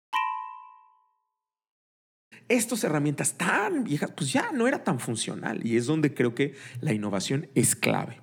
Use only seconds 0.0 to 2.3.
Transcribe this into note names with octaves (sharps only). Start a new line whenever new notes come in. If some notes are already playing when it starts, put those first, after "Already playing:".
A5 B5 C6 A#6 D7 E7